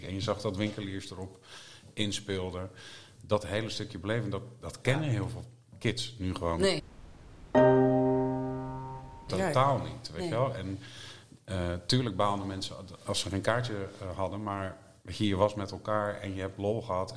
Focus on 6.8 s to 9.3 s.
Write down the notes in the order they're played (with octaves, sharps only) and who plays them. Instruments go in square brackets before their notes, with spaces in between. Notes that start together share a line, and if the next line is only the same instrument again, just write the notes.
[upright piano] C3 [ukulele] G4 D#5